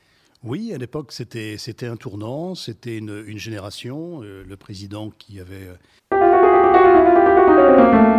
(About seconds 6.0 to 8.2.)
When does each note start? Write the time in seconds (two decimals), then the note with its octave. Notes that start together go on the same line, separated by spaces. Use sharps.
6.12 G4
6.21 F4
6.33 F#4
6.43 G#4
6.53 G4
6.64 G4
6.74 F#4
6.84 F4
6.95 E4
7.06 F4
7.16 G4
7.26 G4
7.37 F#4
7.47 D#4
7.58 C#4
7.67 C4
7.78 A#3
7.93 A3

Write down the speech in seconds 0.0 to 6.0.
Oui, à l'époque, c'était c'était un tournant, c'était une, une, génération. le président qui avait